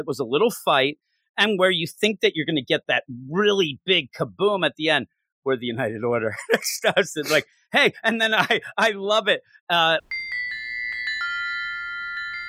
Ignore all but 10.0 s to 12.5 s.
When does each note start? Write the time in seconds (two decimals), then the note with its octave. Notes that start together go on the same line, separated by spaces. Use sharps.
10.11 C7
10.32 B6
10.51 A6
10.92 B6
11.07 A6
11.21 F6
12.17 A6
12.34 C7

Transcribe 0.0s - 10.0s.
It was a little fight, and where you think that you're going to get that really big kaboom at the end, where the United Order starts it like, hey, and then I I love it uh,